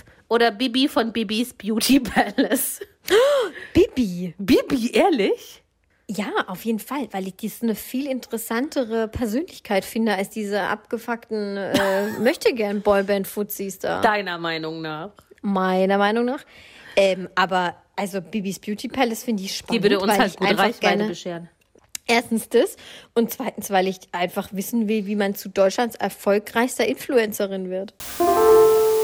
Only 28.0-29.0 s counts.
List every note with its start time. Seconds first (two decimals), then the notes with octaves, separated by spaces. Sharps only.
28.20 F4
28.27 G4
28.37 A4
28.48 A4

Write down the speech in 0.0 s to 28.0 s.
oder Bibi von Bibis Beauty Palace. Bibi. Bibi, ehrlich? Ja, auf jeden Fall, weil ich dies eine viel interessantere Persönlichkeit finde als diese abgefuckten äh, möchte gern Boyband-Fuzis da. Deiner Meinung nach. Meiner Meinung nach. Ähm, aber also Bibis Beauty Palace finde ich spannend. Die würde uns halt gute Reichweite bescheren. Erstens das und zweitens, weil ich einfach wissen will, wie man zu Deutschlands erfolgreichster Influencerin wird.